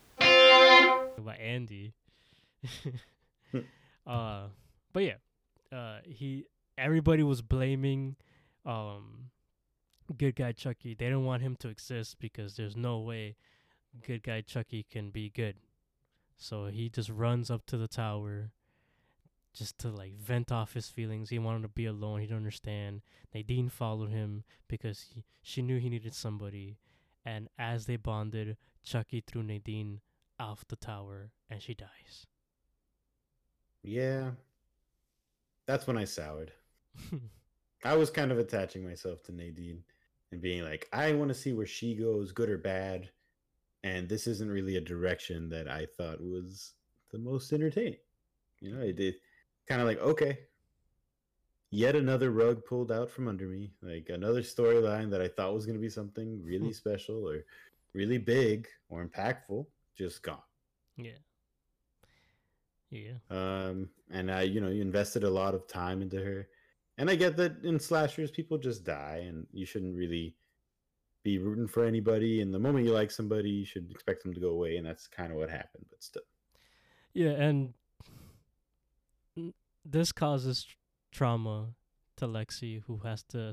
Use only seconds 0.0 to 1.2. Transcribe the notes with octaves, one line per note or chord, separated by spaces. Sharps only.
C4 F4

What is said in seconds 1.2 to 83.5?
about Andy. uh but yeah. Uh he everybody was blaming um good guy Chucky. They didn't want him to exist because there's no way good guy Chucky can be good. So he just runs up to the tower just to like vent off his feelings. He wanted to be alone. He didn't understand. Nadine followed him because he, she knew he needed somebody. And as they bonded, Chucky threw Nadine off the tower and she dies. Yeah. That's when I soured. I was kind of attaching myself to Nadine and being like, I want to see where she goes, good or bad. And this isn't really a direction that I thought was the most entertaining. You know, it did kind of like, okay, yet another rug pulled out from under me, like another storyline that I thought was going to be something really special or really big or impactful, just gone. yeah. Yeah. Um, and I, you know, you invested a lot of time into her. And I get that in slashers, people just die, and you shouldn't really be rooting for anybody. And the moment you like somebody, you should expect them to go away, and that's kind of what happened. But still, Yeah, and this causes trauma to Lexi, who has to